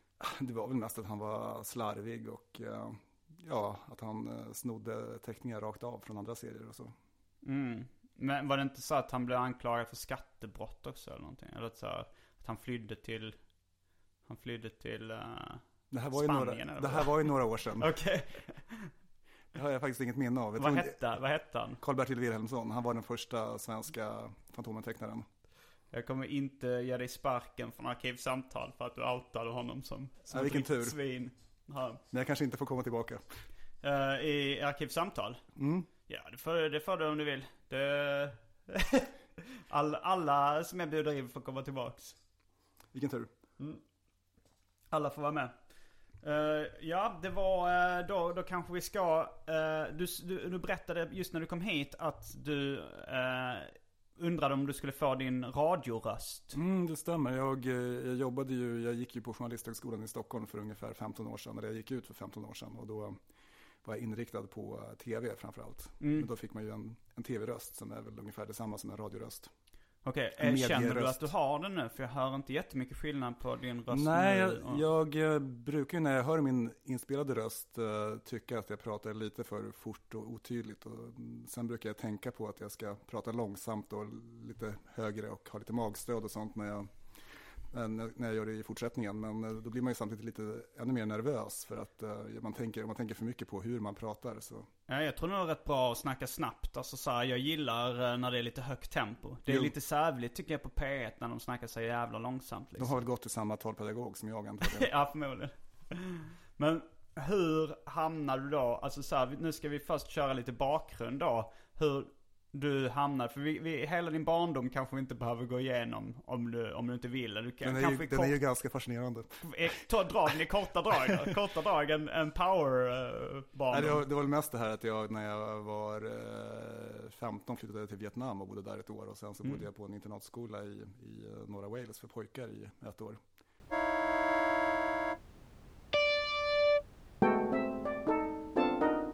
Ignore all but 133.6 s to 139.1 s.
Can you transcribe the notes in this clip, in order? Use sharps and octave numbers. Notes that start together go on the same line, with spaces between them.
D#4 E4 C#5 F5
D5
G#3 A3 B3 F#4 A4 G5
C4 E5
D5
D#4 A4
B3 C4 D4 F4 A4 A5
D4 D#4 A#4 D#5 F#5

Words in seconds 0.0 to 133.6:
Det var väl mest att han var slarvig och eh, ja, att han eh, snodde teckningar rakt av från andra serier och så. Mm. Men var det inte så att han blev anklagad för skattebrott också eller någonting? Eller så, här, att han flydde till, han flydde till, uh, Det här var ju, Spanien, några, det här var ju några år sedan. Okej. Det har jag faktiskt inget minne av. Vad hette, vad hette han? Karl-Bertil Wilhelmsson, han var den första svenska Fantomen-tecknaren. Jag kommer inte ge dig sparken från Arkivsamtal för att du outade honom som, som Ja, vilken tur. svin. Ja. Men jag kanske inte får komma tillbaka. Eh, I Arkivsamtal? Mm. Ja, det får, det får du om du vill. Det... All, alla som jag bjuder in får komma tillbaks. Vilken tur. Alla får vara med. Eh, ja, det var eh, då, då kanske vi ska... eh, du, du, du berättade just när du kom hit att du undrade om du skulle få din radioröst. Mm, det stämmer. Jag, jag jobbade ju, jag gick ju på Journalisthögskolan i Stockholm för ungefär 15 år sedan. Eller jag gick ut för 15 år sedan. Och då var inriktad på tv framförallt. Men då fick man ju en, en tv-röst som är väl ungefär detsamma som en radioröst. Okej, En eh, känner du att du har den nu? För jag hör inte jättemycket skillnad på din röst Nej, nu. jag, jag eh, brukar ju när jag hör min inspelade röst eh, tycka att jag pratar lite för fort och otydligt. Och mm, sen brukar jag tänka på att jag ska prata långsamt och lite högre och ha lite magstöd och sånt när jag, när när jag gör det i fortsättningen. Men eh, då blir man ju samtidigt lite ännu mer nervös för att eh, man tänker, om man tänker för mycket på hur man pratar. Så. Ja, jag tror nog det är rätt bra att snacka snabbt. Alltså så här, jag gillar eh, när det är lite högt tempo. Det är Jo. lite sävligt tycker jag på P1 när de snackar så jävla långsamt De liksom. har väl gått till samma talpedagog som jag antagligen. ja, förmodligen. Men hur hamnar du då, alltså så här, nu ska vi först köra lite bakgrund då. Hur du hamnar, för vi, vi, hela din barndom kanske vi inte behöver gå igenom om du, om du inte vill. Du kan, Den är, ju, kanske den är ju kort, ganska fascinerande. eh, ta drag, det är korta drag. Korta drag, en, en power uh, Nej, det, var, det var väl mest det här att jag när jag var eh, 15 flyttade jag till Vietnam och bodde där ett år. Och sen så bodde jag på en internatskola i, i eh, norra Wales för pojkar i ett år.